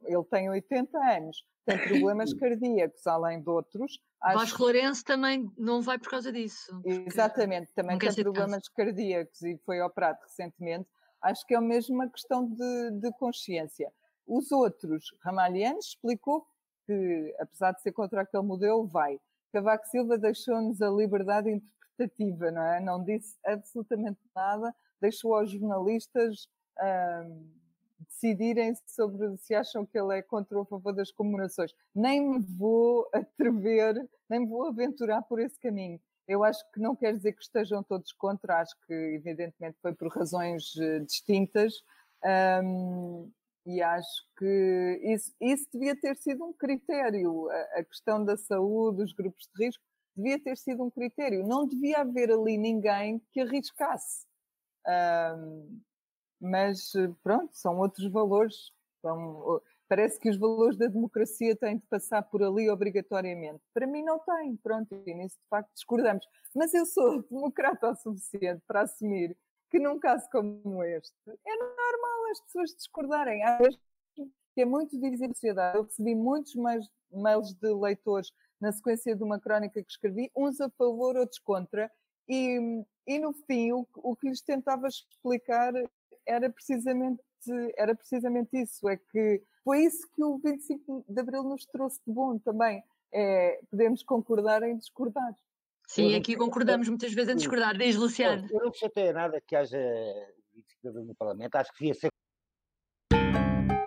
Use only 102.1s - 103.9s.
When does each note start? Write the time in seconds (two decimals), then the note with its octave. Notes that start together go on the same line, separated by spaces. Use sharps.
103.11 C2 F#2 D3 A#4 A5
103.33 C#4 C5 E5
103.69 G#4 G5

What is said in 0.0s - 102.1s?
ele tem 80 anos, tem problemas cardíacos, além de outros. Acho... Vasco Lourenço também não vai por causa disso. Exatamente, também tem problemas cardíacos e foi operado recentemente. Acho que é mesmo uma questão de, de consciência. Os outros, Ramalhianos explicou que, apesar de ser contra aquele modelo, vai. Cavaco Silva deixou-nos a liberdade interpretativa, não é? Não disse absolutamente nada, deixou aos jornalistas decidirem sobre se acham que ele é contra ou a favor das comemorações. Nem me vou atrever, nem me vou aventurar por esse caminho. Eu acho que não quer dizer que estejam todos contra, acho que evidentemente foi por razões uh, distintas. Um, e acho que isso, isso, devia ter sido um critério. A, a, questão da saúde, os grupos de risco, devia ter sido um critério. Não devia haver ali ninguém que arriscasse. Um, mas eh, pronto, são outros valores. São, parece que os valores da democracia têm de passar por ali obrigatoriamente. Para mim não tem, pronto, e nisso de facto discordamos. Mas eu sou democrata o suficiente para assumir que num caso como este é normal as pessoas discordarem. Acho que é muito divisível a sociedade. Eu recebi muitos mails, mails de leitores na sequência de uma crónica que escrevi, uns a favor, outros contra, e, e no fim o, o que lhes tentava explicar era precisamente, era precisamente isso, é que foi isso que o 25 de Abril nos trouxe de bom também. É, podemos concordar em discordar. Sim, aqui concordamos muitas vezes em discordar. Diz, Luciano. Eu não chateio nada que haja 25 de Abril no Parlamento, acho que devia ser